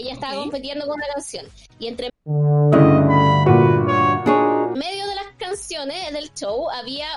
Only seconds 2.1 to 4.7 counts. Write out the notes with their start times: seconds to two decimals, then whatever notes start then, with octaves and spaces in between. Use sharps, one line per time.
2.29 D3
2.72 D2 G2 C#3 E4 D#5
3.09 B5
3.46 A#2 F#4 B4
3.87 C#5
4.26 D4 D#4 G#4 C#5